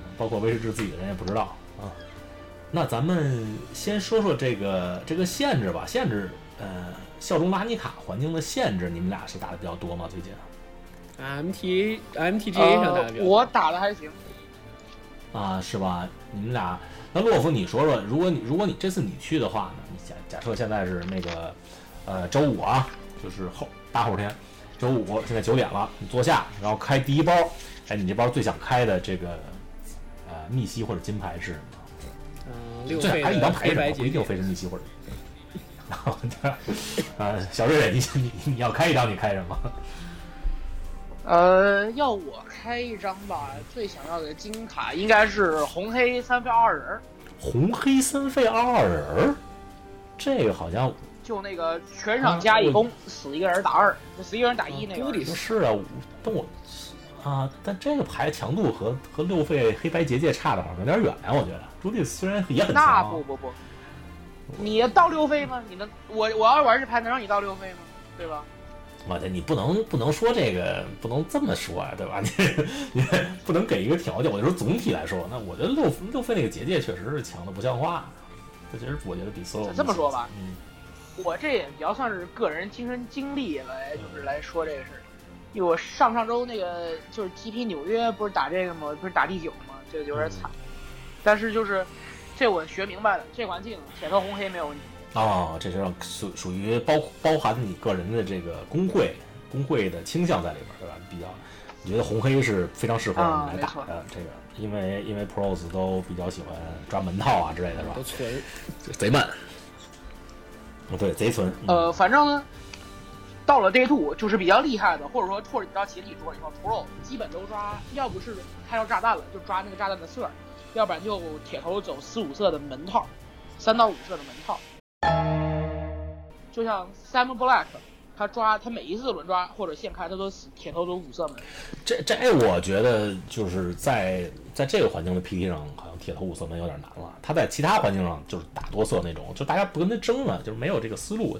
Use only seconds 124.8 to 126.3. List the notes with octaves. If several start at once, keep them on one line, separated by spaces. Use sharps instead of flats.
D#2 D#3 E5 G#5 A5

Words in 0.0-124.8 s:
包括威士忌自己的人也不知道啊。那咱们先说说这个这个限制吧，限制，呃，效忠拉尼卡环境的限制，你们俩是打的比较多吗？最近？MT MTGA 上打的呃比，较多。我打的还行。啊，是吧？你们俩，那洛夫，你说说，如果你如果你这次你去的话呢？你假假设现在是那个，呃，周五啊，就是后大后天，周五现在九点了，你坐下，然后开第一包，哎，你这包最想开的这个，呃，密西或者金牌是什么？嗯，六最想费开一张牌是什么？的黑白结界。不一定非是密西或者。然后，啊，小瑞瑞，你你你要开一张，你开什么？呃，要我开一张吧，最想要的金卡应该是红黑三费二人，红黑三费二人，这个好像就那个全场加一攻，死一个人打二，就死一个人打一那个。是啊，但我啊，但这个牌强度和和六费黑白结界差的好像有点远呀、我觉得朱棣虽然也很强、那啊，不不不，你到六费吗？你能我我要是玩这牌能让你到六费吗？对吧？我的你不能不能说这个不能这么说啊，对吧？你你不能给一个条件。我就说总体来说，那我觉得六六费那个结界确实是强的不像话。这其实我觉得比所有这么说吧嗯，我这也比较算是个人亲身经历来就是来说这个事儿，因为我上上周那个就是 GP 纽约不是打这个吗？不是打第九吗？这个有点惨，但是就是这我学明白了，这环境铁头红黑没有问题。哦，这就属属于包包含你个人的这个工会工会的倾向在里边，对吧？比较，你觉得红黑是非常适合啊你来打没的，这个，因为因为 pros 都比较喜欢 抓门套啊之类的，是吧都？存，贼慢，嗯 对，贼存，嗯呃，反正呢，到了 Day Two 就是比较厉害的，或者说或者你到锦鲤桌，你说 Pro 基本都抓，要不是 开到炸弹了，就抓那个炸弹的色，要不然就铁头走四五色的门套，三到五色的门套，